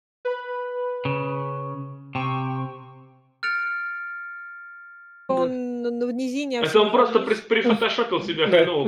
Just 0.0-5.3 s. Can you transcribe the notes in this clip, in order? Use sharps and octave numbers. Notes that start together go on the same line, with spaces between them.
B4 B5
C#3
C3 G5 C#6
F6 F#6 A6 C#7 D7 F7